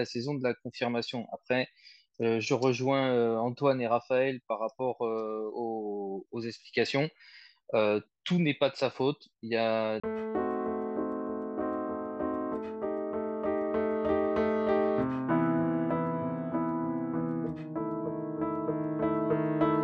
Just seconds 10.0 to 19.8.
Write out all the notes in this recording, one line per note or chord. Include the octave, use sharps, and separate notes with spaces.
A3
C4 D#4 F#4
A3
C4 D#4 F#4
A3
C4 D#4 F#4
A3
C4 D#4 F#4
A3
D#4 G4
A3
D#4 G4
A3
D#4 G4
A3
D#4 G4
C3
E3 B3 E4
C3
E3 B3 E4
C3
E3 B3 E4
C3
E3 B3 E4
D#3
A3 E4
D#3
A3 E4
D#3
A3 E4
D#3
A3 E4